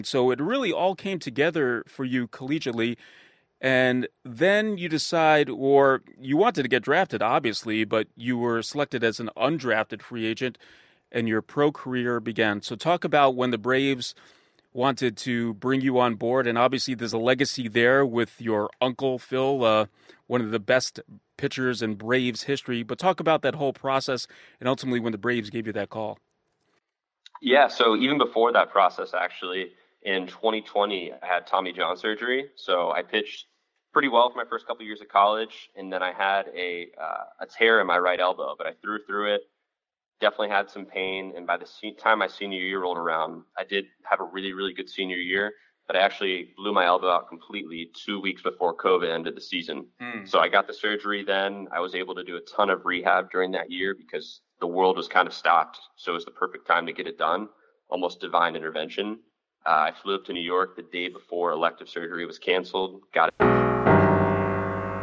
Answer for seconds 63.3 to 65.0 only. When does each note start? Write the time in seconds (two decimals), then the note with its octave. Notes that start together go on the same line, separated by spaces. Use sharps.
63.40 B1 B2 G#3
63.86 G1 F#2 D#3 G3